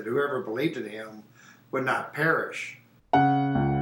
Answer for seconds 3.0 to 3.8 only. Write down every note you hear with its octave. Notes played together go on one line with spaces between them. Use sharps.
C#3 F#5
C#2